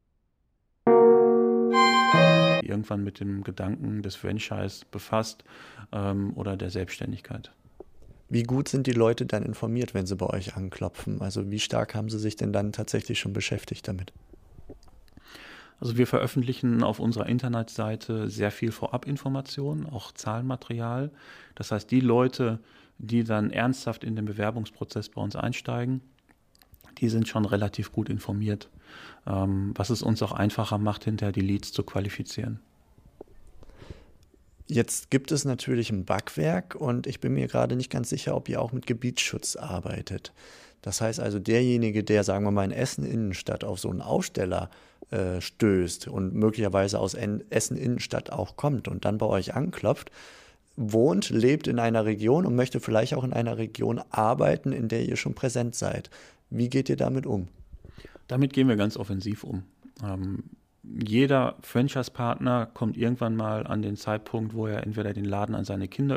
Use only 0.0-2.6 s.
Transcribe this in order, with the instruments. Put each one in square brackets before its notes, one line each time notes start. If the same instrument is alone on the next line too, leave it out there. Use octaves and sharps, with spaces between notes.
[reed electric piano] A#3 F#4
[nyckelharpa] G5 C6
[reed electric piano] E3 C#5 [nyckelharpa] D#5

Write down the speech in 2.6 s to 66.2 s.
irgendwann mit dem Gedanken des Franchise befasst ähm, oder der Selbstständigkeit. Wie gut sind die Leute dann informiert, wenn sie bei euch anklopfen? Also wie stark haben sie sich denn dann tatsächlich schon beschäftigt damit? Also wir veröffentlichen auf unserer Internetseite sehr viel Vorabinformationen, auch Zahlenmaterial. Das heißt, die Leute, die dann ernsthaft in den Bewerbungsprozess bei uns einsteigen, die sind schon relativ gut informiert, ähm, was es uns auch einfacher macht, hinterher die Leads zu qualifizieren. Jetzt gibt es natürlich ein Backwerk und ich bin mir gerade nicht ganz sicher, ob ihr auch mit Gebietsschutz arbeitet. Das heißt also, derjenige, der, sagen wir mal, in Essen Innenstadt auf so einen Aussteller äh, stößt und möglicherweise aus Essen Innenstadt auch kommt und dann bei euch anklopft, wohnt, lebt in einer Region und möchte vielleicht auch in einer Region arbeiten, in der ihr schon präsent seid. Wie geht ihr damit um? Damit gehen wir ganz offensiv um. Ähm, jeder Franchise-Partner kommt irgendwann mal an den Zeitpunkt, wo er entweder den Laden an seine Kinder